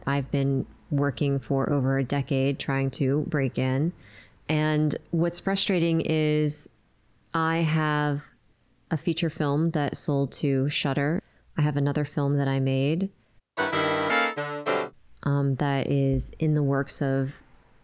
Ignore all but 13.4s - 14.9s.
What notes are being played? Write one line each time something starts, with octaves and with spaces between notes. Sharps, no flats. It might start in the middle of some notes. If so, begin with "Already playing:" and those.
G2 D#3 E4 B4 C#5 F#5
G2 D#3 E4
A#3 C#4 D#4 A4 B4 F5
D3
B2 D3 F#3 G3 A3 C4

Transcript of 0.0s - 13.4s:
I've been working for over a decade trying to break in. And what's frustrating is I have a feature film that sold to Shudder. I have another film that I made